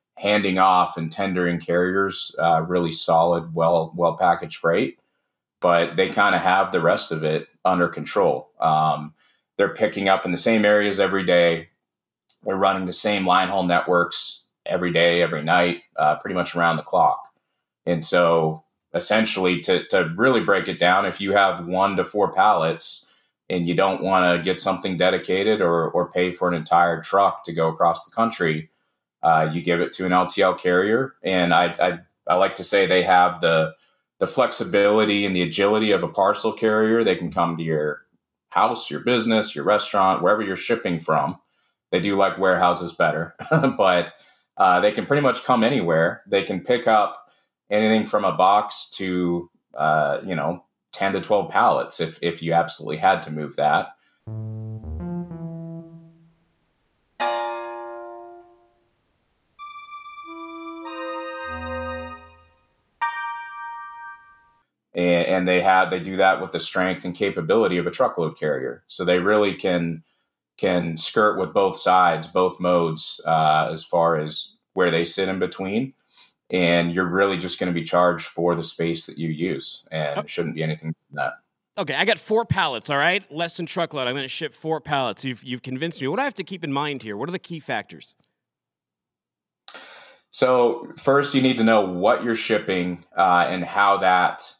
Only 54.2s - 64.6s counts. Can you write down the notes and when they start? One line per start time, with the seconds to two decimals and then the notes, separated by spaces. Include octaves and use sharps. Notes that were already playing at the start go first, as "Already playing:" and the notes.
54.27 A2
54.83 D#2
55.00 F3
55.31 E3
57.20 F4 D5 G#5 A#5
59.59 D6
60.26 E4
60.85 C5 A#5 D#6
61.43 E2
63.02 A#5 D6 G6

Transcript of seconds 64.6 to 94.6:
And, and they have they do that with the strength and capability of a truckload carrier. So they really can can skirt with both sides, both modes, uh, as far as where they sit in between and you're really just going to be charged for the space that you use and it shouldn't be anything that. Okay i got four pallets all right? Less than truckload i'm going to ship four pallets. You've, you've convinced me. What do i have to keep in mind here? What are the key factors? So first you need to know what you're shipping uh, and how that